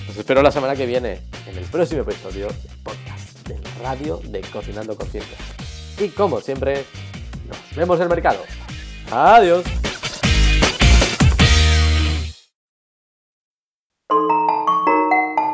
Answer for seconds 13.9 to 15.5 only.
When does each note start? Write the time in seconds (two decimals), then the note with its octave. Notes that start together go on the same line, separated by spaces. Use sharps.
14.10 D#4 A4 C5 C6
14.30 A#5
14.49 A5
14.67 C#6
14.87 D#4 F#4 A#4 C#5 A#5
15.11 F#5
15.37 A5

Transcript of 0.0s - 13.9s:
Os espero la semana que viene en el próximo episodio del podcast de la radio de Cocinando Conciencia. Y como siempre, nos vemos en el mercado. Adiós.